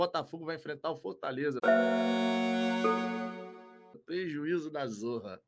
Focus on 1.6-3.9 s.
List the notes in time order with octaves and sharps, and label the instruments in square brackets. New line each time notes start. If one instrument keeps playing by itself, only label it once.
[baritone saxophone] F#3 [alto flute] A#3 [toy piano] B4 C5 E5
[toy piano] A4